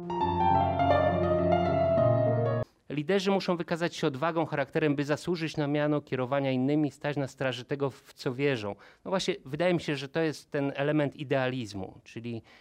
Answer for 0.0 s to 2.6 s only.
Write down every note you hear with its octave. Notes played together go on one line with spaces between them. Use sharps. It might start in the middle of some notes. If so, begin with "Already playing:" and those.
Already playing: F3
A#5
F#2 A5
G5
C#3 E5
F5
F#2 F5
D5
D#5
F3
D#5
F#2 E5
F5
C#3 E5
A#2 D#5
A#3
C#5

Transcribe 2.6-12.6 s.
Liderzy muszą wykazać się odwagą, charakterem, by zasłużyć na miano kierowania innymi, stać na straży tego, w co wierzą. No właśnie, wydaje mi się, że to jest ten element idealizmu, czyli